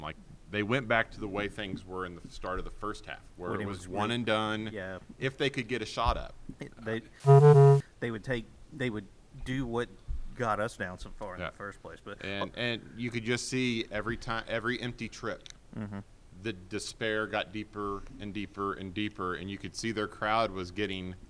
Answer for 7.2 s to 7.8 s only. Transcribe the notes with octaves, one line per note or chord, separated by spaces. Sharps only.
C#3
D3
C#3